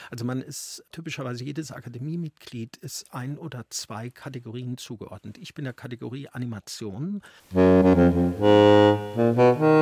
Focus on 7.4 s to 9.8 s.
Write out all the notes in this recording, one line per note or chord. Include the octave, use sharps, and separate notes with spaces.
F#2
F#2
F2
F2
G#2
A#2
B2
D#3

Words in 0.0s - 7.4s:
Also man ist typischerweise jedes Akademiemitglied ist ein oder zwei Kategorien zugeordnet. Ich bin der Kategorie Animation